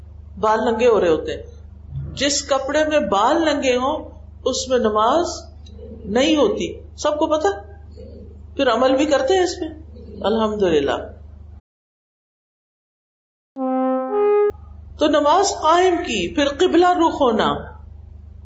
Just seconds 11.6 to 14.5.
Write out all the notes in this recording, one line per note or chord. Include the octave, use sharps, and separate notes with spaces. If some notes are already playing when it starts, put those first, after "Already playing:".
C4
G#4